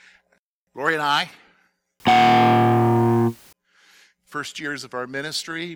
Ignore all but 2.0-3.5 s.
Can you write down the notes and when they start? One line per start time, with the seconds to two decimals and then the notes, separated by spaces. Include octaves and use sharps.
2.07 A#2 F#5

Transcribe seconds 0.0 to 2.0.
Lori and I,